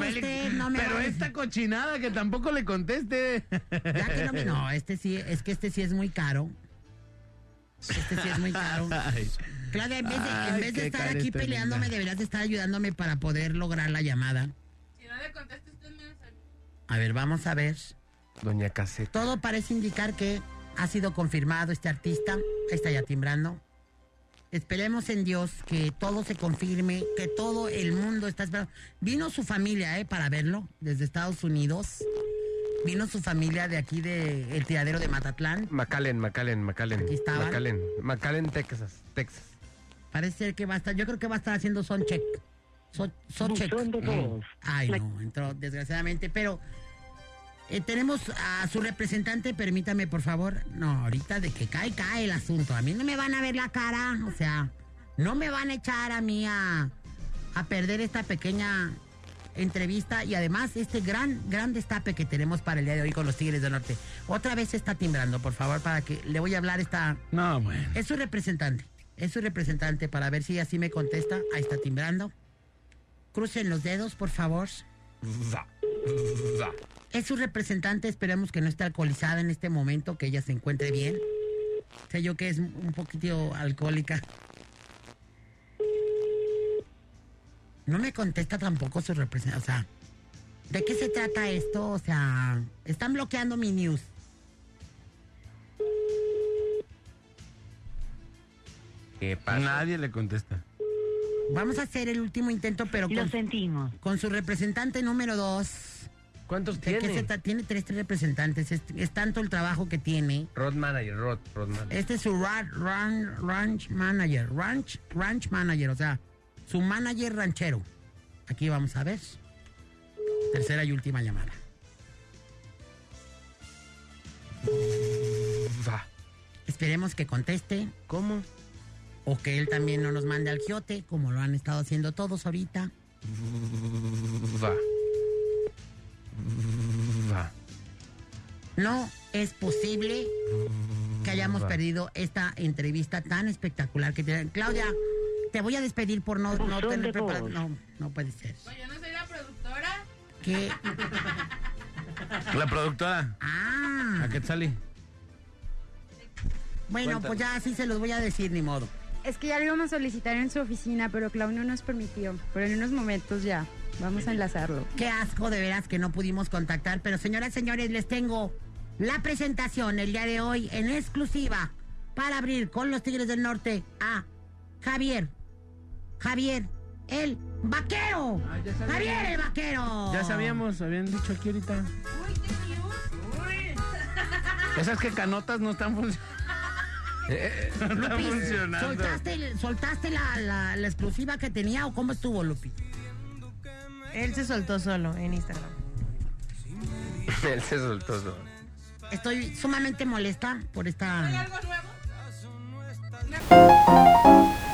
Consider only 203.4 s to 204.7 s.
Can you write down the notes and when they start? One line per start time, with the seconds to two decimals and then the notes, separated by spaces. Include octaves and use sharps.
203.51 G#2 F3 C4 F4 C5 F5
203.69 G#5
203.87 F3 C4 F4 A#5
203.96 G5
204.06 F5
204.14 A#5
204.24 G3 C#4 E4 G#5